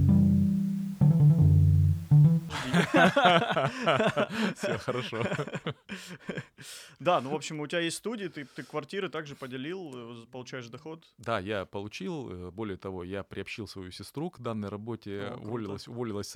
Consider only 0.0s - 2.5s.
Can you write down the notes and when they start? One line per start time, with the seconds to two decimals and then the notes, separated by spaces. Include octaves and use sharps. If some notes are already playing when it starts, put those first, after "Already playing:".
Already playing: F#2 C#3
0.08 E3 G3
1.01 D3 F#3
1.11 E3
1.20 D3
1.29 E3
1.38 F#2 D3
2.11 D3
2.24 E3